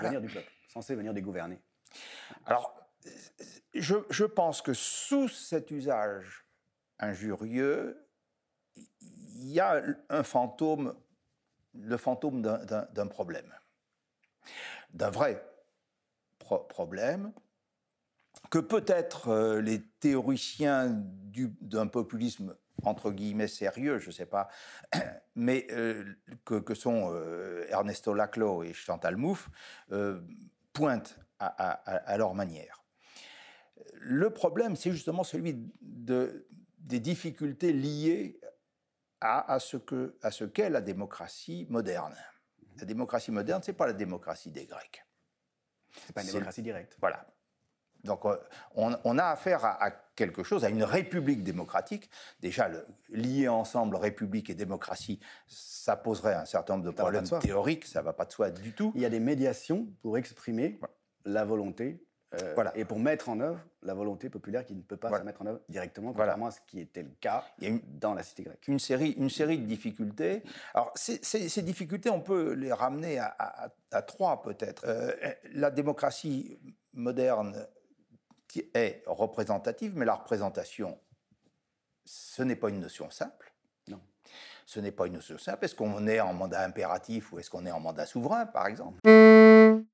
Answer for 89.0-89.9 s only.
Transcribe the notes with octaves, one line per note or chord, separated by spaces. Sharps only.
A3